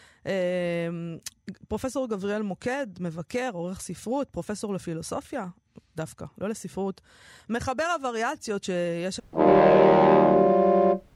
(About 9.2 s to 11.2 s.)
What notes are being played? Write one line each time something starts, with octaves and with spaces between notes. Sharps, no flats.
D#2 F#3 G3 F4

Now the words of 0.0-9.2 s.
אה, פרופסור גבריאל מוקד, מבקר, עורך ספרות, פרופסור לפילוסופיה, דווקא, לא לספרות. מחבר הווריאציות שיש